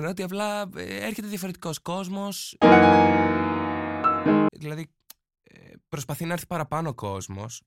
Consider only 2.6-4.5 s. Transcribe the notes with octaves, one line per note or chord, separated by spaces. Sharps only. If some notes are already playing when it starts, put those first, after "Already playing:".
F#2 E3 A#3 D#4 G#5
F#5
G#5
G#5
E6
D#3 G#3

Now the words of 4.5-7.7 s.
Δηλαδή, ε, προσπαθεί να έρθει παραπάνω κόσμος.